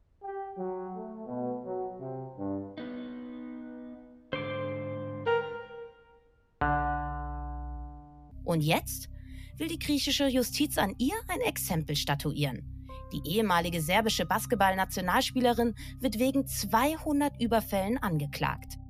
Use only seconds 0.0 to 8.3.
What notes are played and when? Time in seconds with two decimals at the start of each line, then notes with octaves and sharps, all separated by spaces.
0.23 G4
0.58 F#3
0.95 A3
1.26 B2
1.65 F#3
1.99 C3
2.37 G2
2.78 B3 D#4
4.33 G#2 D3 C5 C6 D6
5.26 A#4 B4 G5
6.61 B1 D3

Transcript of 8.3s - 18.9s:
Und jetzt will die griechische Justiz an ihr ein Exempel statuieren. Die ehemalige serbische Basketball-Nationalspielerin wird wegen 200 Überfällen angeklagt.